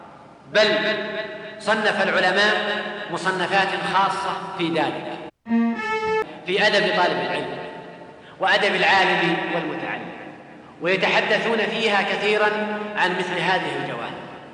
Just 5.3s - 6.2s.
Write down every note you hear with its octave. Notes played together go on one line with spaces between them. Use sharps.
A#3
A4